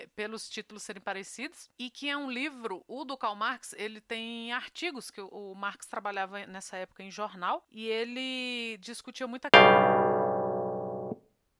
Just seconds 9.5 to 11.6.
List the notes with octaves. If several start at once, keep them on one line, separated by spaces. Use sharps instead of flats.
B1 G2 C#3 G3 F5 G5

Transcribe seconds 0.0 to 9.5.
pelos títulos serem parecidos, e que é um livro, o do Karl Marx, ele tem artigos que o, o Marx trabalhava nessa época em jornal, e ele discutia muito a